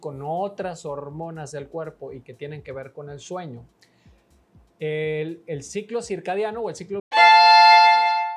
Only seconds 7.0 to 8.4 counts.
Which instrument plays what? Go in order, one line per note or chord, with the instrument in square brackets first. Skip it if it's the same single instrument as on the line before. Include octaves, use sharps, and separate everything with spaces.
[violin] F5 A5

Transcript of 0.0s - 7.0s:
con otras hormonas del cuerpo y que tienen que ver con el sueño? El, ciclo circadiano o el ciclo